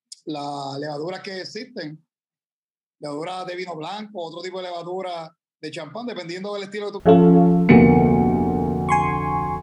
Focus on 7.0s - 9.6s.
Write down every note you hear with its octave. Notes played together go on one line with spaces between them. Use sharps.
F3 C#4 F4 A4 F5
F1 D2 A#3 B3 G4 C#7
G#5 C6 C#6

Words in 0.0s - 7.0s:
las levaduras que existen, levadura de vino blanco, otro tipo de levadura de champán, dependiendo del estilo que tú